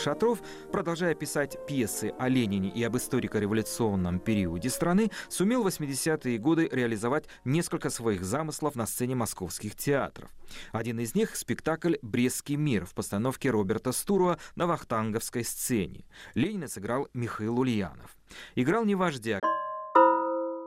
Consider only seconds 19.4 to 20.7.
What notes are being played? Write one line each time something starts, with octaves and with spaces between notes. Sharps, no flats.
D5 D#5 C6
E4 C5 B5 D#6 E6